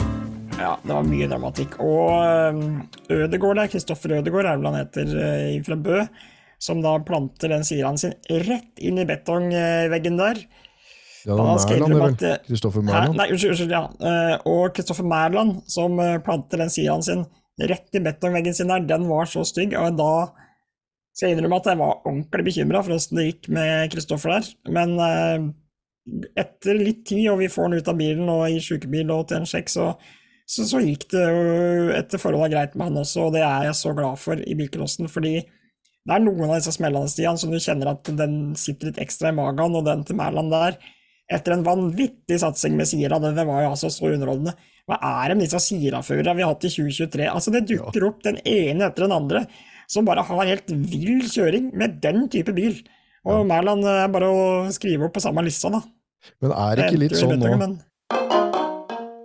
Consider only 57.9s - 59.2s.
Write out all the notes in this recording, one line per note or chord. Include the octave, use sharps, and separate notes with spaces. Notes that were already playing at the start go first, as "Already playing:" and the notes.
A#3 C5
G#3 F4 B5
F#3 D#4
A#3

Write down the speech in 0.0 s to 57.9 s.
Ja, det var mye dramatikk. Og um, Ødegård der, Kristoffer Ødegård er vel han heter, eh, fra Bø, som da planter den sieraen sin rett inn i betongveggen der. Ja, det var Mærland, det? Kristoffer Mærland? Nei, unnskyld, ja. Eh, og Kristoffer Mærland, som eh, planter den sieraen sin rett i betongveggen sin der, den var så stygg. Og da skal jeg innrømme at jeg var ordentlig bekymra for åssen det gikk med Kristoffer der. Men etter litt tid, og vi får han ut av bilen og i sjukebil og til en sjekk, så så, så, gikk det jo etter forholdet greit med han også, og det er jeg så glad for i bilcrossen. Fordi det er noen av disse smellene Stian, som du kjenner at den sitter litt ekstra i magen, og den til Mæland der Etter en vanvittig satsing med Sira, det var jo altså så underholdende. Hva er det med disse Sira-førerne vi har hatt i 2023? Altså, det dukker opp den ene etter den andre som bare har helt vill kjøring med den type bil. Og ja. Mæland er bare å skrive opp på samme lista, da. Men er det ikke litt sånn nå.